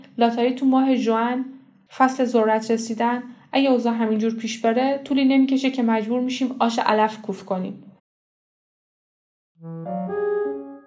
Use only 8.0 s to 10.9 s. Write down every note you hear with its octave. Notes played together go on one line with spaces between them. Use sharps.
E3
F#3 D5 F5
G4 G#4
C#4